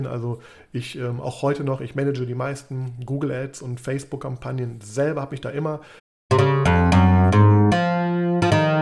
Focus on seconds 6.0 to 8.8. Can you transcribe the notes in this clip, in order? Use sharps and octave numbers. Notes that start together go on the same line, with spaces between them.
C3
C#3
F2
F#2
G#2
F3
F3
D#3